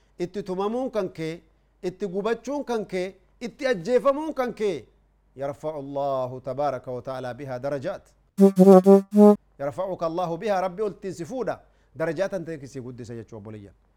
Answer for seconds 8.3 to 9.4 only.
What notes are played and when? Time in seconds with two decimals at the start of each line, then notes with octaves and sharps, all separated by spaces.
8.38 G3
8.57 F#3
8.65 G3
8.73 F#3
8.85 G3
9.13 G#3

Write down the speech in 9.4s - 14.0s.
يرفعك الله بها ربي قلت سفودا درجات انت كسي قد سيجو بوليا